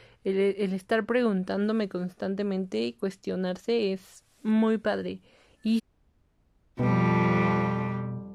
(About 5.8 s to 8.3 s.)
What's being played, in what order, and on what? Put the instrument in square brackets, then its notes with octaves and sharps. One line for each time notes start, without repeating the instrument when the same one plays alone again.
[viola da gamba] F2 F3 G3 [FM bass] B2